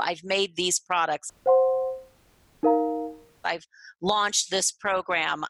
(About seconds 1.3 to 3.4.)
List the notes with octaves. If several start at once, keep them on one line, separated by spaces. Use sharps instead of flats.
C5 F#5 C6
D#4 A#4 F5 A#5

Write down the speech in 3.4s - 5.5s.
I've launched this program.